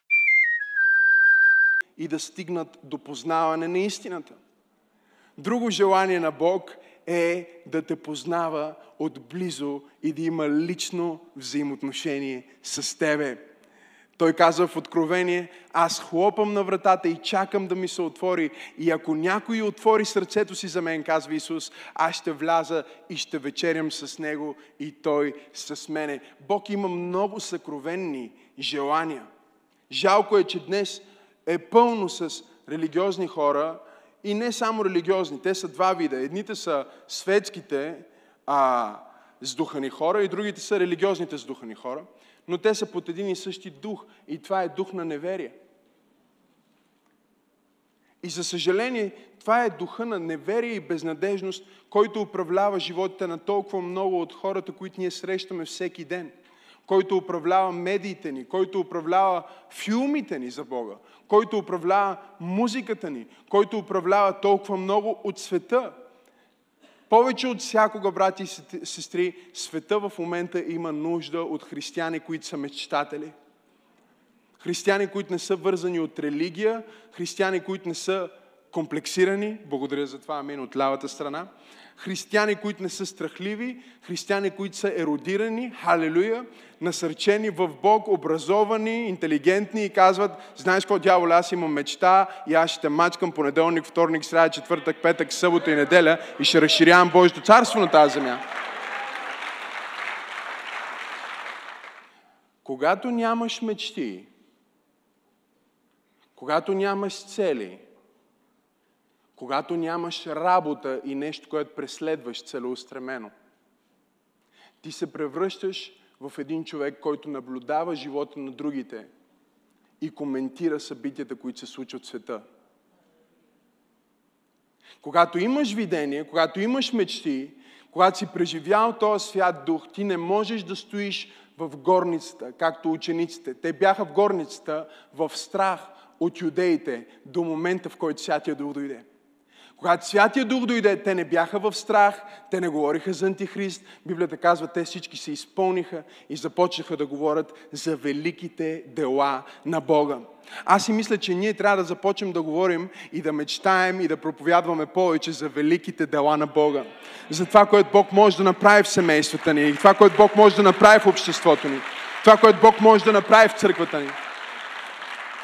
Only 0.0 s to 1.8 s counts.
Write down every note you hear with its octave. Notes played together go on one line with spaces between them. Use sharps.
D7
C7
A#6
G#6
G6